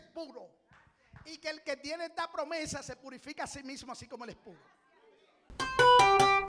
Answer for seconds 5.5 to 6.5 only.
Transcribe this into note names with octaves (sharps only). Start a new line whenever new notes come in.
C5
B4
G4
G4